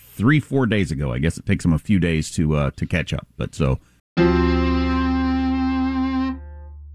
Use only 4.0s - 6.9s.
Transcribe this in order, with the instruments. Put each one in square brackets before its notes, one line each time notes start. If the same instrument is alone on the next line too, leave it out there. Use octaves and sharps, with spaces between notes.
[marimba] D2 F#4 [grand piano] F3 [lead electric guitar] C4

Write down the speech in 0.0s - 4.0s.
3 4 days ago. I guess it takes them a few days to uh to catch up. But so